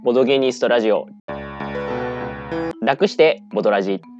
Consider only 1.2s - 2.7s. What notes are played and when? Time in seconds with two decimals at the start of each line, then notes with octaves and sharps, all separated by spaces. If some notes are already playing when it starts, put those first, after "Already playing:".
1.28 C#2 D5
1.60 C#2
1.75 B4
1.88 B2 A4
2.01 B4
2.21 C#2
2.51 E3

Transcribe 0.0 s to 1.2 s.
ボドゲニストラジオ。